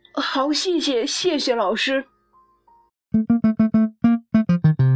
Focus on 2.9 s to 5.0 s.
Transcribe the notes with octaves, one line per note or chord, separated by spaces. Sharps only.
A3
A#3
A3
A3
A3
A#3
A3
F3
D#3
C3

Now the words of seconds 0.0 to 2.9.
好，谢谢，谢谢老师。”